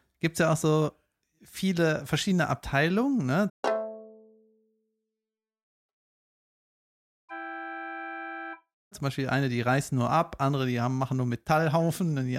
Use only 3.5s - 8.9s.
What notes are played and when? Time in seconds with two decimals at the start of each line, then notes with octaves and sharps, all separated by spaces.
3.64 A3 C5 C#5
7.30 E4 G5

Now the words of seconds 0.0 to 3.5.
gibt's ja auch so viele verschiedene Abteilungen, ne?